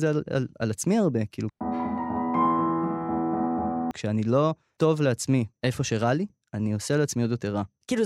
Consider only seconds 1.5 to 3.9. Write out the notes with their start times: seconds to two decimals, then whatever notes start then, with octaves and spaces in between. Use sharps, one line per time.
1.61 E2 B5
1.79 B5
1.85 E2
1.98 A#5
2.10 E2
2.16 B5
2.34 E3 C6
2.59 E3
2.83 E3
3.09 E2
3.33 E2
3.58 E2